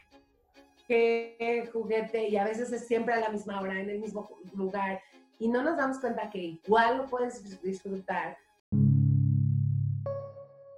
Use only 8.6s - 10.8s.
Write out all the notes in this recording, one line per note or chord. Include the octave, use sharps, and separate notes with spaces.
G#2 C#3
C#5